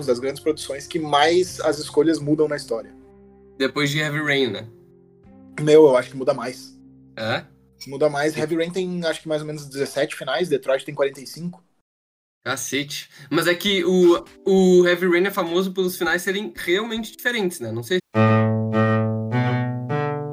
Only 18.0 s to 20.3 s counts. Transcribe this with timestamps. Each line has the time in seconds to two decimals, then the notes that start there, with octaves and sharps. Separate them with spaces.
18.15 A2
18.73 A2
19.32 B2
19.90 D3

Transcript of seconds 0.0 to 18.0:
das grandes produções que mais as escolhas mudam na história. Depois de Heavy Rain, né? Meu, eu acho que muda mais. É? Muda mais. Heavy Rain tem acho que mais ou menos 17 finais, Detroit tem 45. Cacete. Mas é que o, o Heavy Rain é famoso pelos finais serem realmente diferentes, né? Não sei